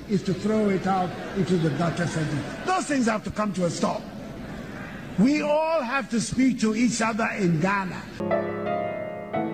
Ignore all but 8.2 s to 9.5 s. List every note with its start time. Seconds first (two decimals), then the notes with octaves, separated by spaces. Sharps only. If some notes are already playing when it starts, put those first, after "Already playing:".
Already playing: G#2 F3 G#3 C#5 D#5
8.31 D5 E5
8.66 D#5 F5
9.33 E3 A3 E5 F#5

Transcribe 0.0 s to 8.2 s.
is to throw it out into the gutter center. Those things have to come to a stop. We all have to speak to each other in Ghana